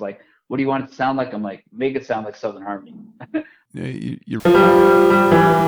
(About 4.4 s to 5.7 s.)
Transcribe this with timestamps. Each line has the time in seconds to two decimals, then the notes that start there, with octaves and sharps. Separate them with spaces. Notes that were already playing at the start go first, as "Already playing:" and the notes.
4.45 F3
4.54 G3
4.62 F3
5.10 G3
5.31 E3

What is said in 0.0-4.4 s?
Like, what do you want it to sound like? I'm like, make it sound like Southern Harmony. yeah, you're